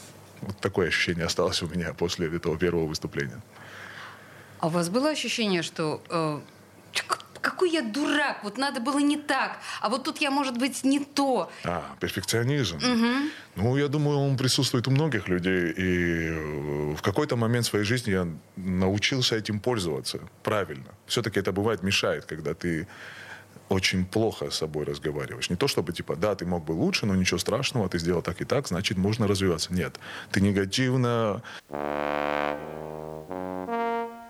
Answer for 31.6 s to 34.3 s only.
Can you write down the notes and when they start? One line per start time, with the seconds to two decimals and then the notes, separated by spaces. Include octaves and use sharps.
31.71 D2
32.59 D#2
33.28 F#2
33.67 A#3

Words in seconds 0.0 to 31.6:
Вот такое ощущение осталось у меня после этого первого выступления. А у вас было ощущение, что э, какой я дурак, вот надо было не так, а вот тут я, может быть, не то. А, перфекционизм. Угу. Ну, я думаю, он присутствует у многих людей, и э, в какой-то момент своей жизни я научился этим пользоваться правильно. Все-таки это бывает мешает, когда ты очень плохо с собой разговариваешь. Не то чтобы, типа, да, ты мог бы лучше, но ничего страшного, ты сделал так и так, значит, можно развиваться. Нет. Ты негативно,